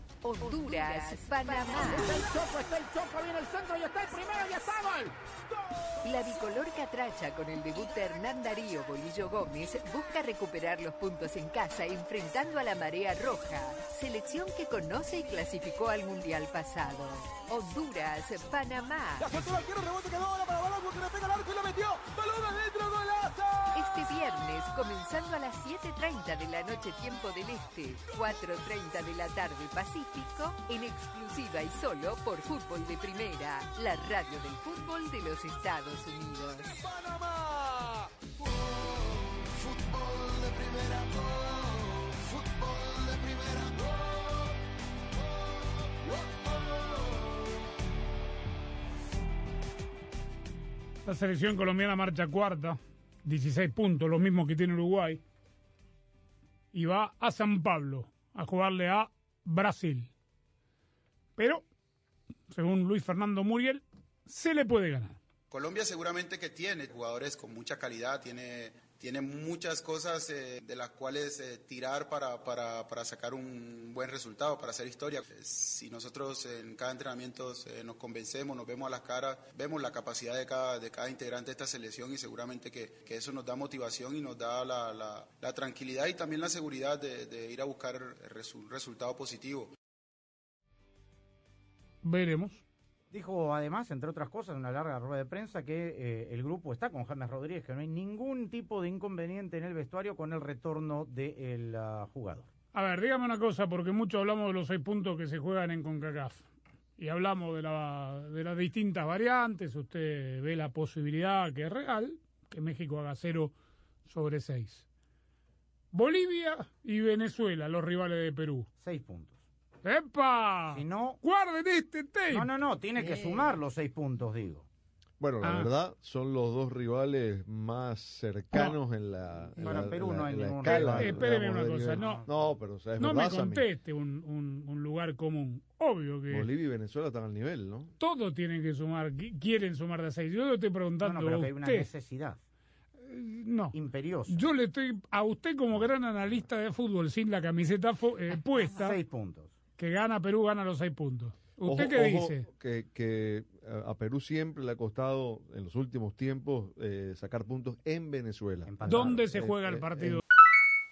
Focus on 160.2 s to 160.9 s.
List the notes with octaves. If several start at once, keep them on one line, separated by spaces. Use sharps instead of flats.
F#6
E6
B6
C#7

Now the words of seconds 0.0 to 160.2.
Honduras, Panamá. Está el Choco, está el Choco, viene el centro y está el primero y está gol. La bicolor catracha con el debut de Hernán Darío Bolillo Gómez busca recuperar los puntos en casa enfrentando a la marea roja, selección que conoce y clasificó al mundial pasado. Honduras, Panamá. La soltó al quiero, rebote quedó ahora para Balón que le pega al arco y lo metió. Balón. Este viernes, comenzando a las 7.30 de la noche tiempo del Este, 4.30 de la tarde Pacífico, en exclusiva y solo por Fútbol de Primera, la radio del fútbol de los Estados Unidos. Panamá. Fútbol de primera, oh, fútbol de primera, oh, oh, La selección colombiana marcha cuarta, 16 puntos, lo mismo que tiene Uruguay. Y va a San Pablo a jugarle a Brasil. Pero, según Luis Fernando Muriel, se le puede ganar. Colombia seguramente que tiene jugadores con mucha calidad, tiene, tiene muchas cosas eh, de las cuales eh, tirar para, para, para, sacar un buen resultado, para hacer historia. Eh, si nosotros en cada entrenamiento eh, nos convencemos, nos vemos a las caras, vemos la capacidad de cada, de cada integrante de esta selección y seguramente que, que eso nos da motivación y nos da la, la, tranquilidad y también la seguridad de, ir a buscar resu resultado positivo. Veremos. Dijo además, entre otras cosas, en una larga rueda de prensa, que eh, el grupo está con James Rodríguez, que no hay ningún tipo de inconveniente en el vestuario con el retorno del uh, jugador. A ver, dígame una cosa, porque mucho hablamos de los seis puntos que se juegan en CONCACAF. Y hablamos de, la, de las distintas variantes. Usted ve la posibilidad, que es real, que México haga cero sobre seis. Bolivia y Venezuela, los rivales de Perú. Seis puntos. ¡Epa! Si no. ¡Guarden este tape! No, no, no, tiene que sumar los seis puntos, digo. Bueno, la Ah. verdad, son los dos rivales más cercanos en la. en Para la- Perú no hay en la ningún escala. Espéreme digamos, una cosa, no. No, pero o sea, es no me verdad, conteste un, un, un lugar común. Obvio que Bolivia y Venezuela están al nivel, ¿no? todos tienen que sumar, qui- quieren sumar de a seis. Yo le estoy No, preguntando no, pero a que hay una usted. necesidad No. imperiosa. Yo le estoy a usted como gran analista de fútbol sin la camiseta eh, puesta, Seis puntos. Que gana Perú, gana los seis puntos. ¿Usted Ojo- qué ojo dice? Que, que a Perú siempre le ha costado en los últimos tiempos eh, sacar puntos en Venezuela. ¿Dónde se Eh, juega el eh, partido?